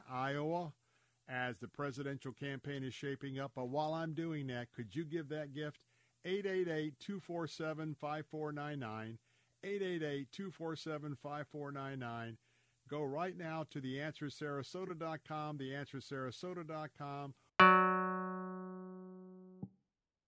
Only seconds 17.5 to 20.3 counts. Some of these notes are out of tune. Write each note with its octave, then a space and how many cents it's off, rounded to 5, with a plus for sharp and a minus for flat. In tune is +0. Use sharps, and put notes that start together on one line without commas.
F#3 +0 D5 -5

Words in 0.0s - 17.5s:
Iowa as the presidential campaign is shaping up. But while I'm doing that, could you give that gift? 888-247-5499, 888-247-5499. Go right now to theanswersarasota.com, theanswersarasota.com,